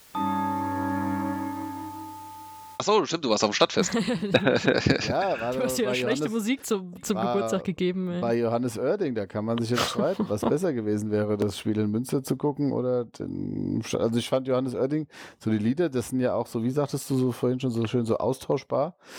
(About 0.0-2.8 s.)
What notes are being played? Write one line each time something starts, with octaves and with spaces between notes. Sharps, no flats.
G2 C#4 D#4 A5 D#6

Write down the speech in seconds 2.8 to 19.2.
Achso, stimmt, du warst auf dem Stadtfest. Ja, war, Du hast dir ja schlechte Johannes, Musik zum, zum war- Geburtstag gegeben. ey. war Johannes Oerding, da kann man sich jetzt streiten, was besser gewesen wäre, das Spiel in Münster zu gucken oder den, also ich fand Johannes Oerding, so die Lieder, das sind ja auch so, wie sagtest du so vorhin schon so schön, so austauschbar.